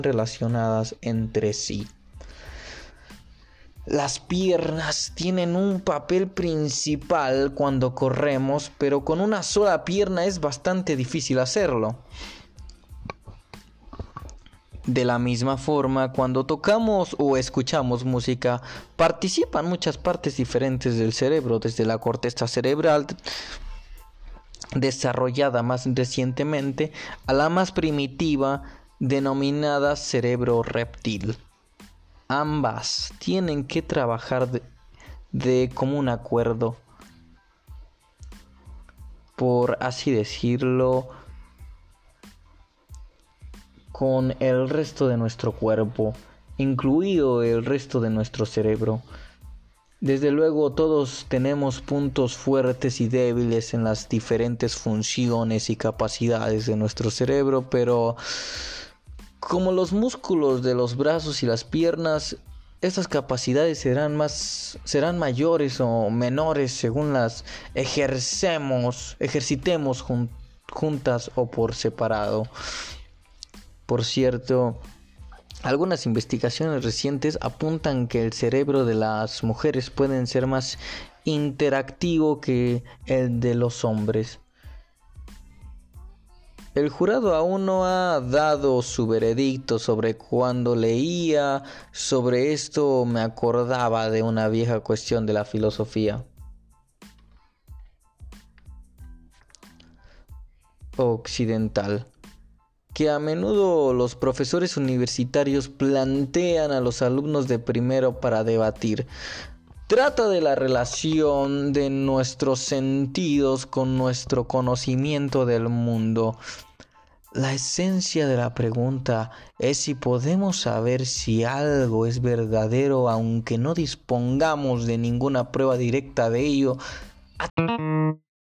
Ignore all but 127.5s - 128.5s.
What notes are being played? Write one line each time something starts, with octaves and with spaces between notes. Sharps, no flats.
E3
A#3
D#3